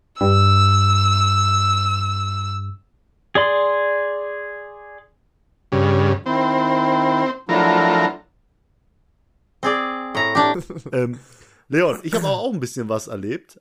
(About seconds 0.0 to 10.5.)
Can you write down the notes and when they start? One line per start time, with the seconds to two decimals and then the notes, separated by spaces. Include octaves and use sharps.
0.21 G2 E6
3.35 G#4 D5 C6
5.72 G2 C#3
6.26 D#3 C4 E4
7.49 F3 F#3 A3 D4 E4 A#4
9.63 C4 G#4 D5
10.15 A2 A#5
10.35 D4 G4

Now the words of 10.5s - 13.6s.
Ähm, Leon, ich habe auch ein bisschen was erlebt.